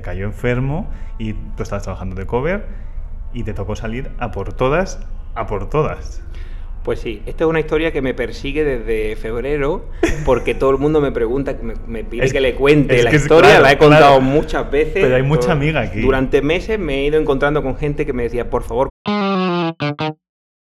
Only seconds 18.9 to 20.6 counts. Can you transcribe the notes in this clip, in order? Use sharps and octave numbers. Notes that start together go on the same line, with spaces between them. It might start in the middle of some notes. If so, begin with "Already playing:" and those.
G#3
G3
F#3
F3
E3
D3
D#3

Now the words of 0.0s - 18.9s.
cayó enfermo y tú estabas trabajando de cover y te tocó salir a por todas, a por todas. Pues sí, esta es una historia que me persigue desde febrero porque todo el mundo me pregunta, me, me pide Es- que le cuente la historia, claro, la he contado claro. muchas veces. Pero hay mucha Todo- amiga aquí. Durante meses me he ido encontrando con gente que me decía, por favor,